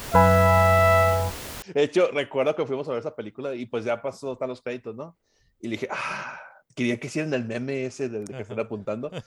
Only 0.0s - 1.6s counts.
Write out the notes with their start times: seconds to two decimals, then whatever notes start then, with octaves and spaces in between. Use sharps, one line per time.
0.14 F#2 B4 E5 G#5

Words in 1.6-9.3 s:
De hecho, recuerdo que fuimos a ver esa película y pues ya pasó hasta los créditos, ¿no? Y le dije, ah, quería que hicieran el meme ese del que están apuntando.